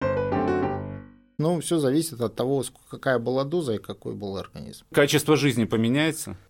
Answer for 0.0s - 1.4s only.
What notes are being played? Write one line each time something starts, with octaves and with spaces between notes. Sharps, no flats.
G1 C5
B4
F#2 D3 A3 C4 G4
F#4
G1 G4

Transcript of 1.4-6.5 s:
но все зависит от того, какая была доза и какой был организм. Качество жизни поменяется?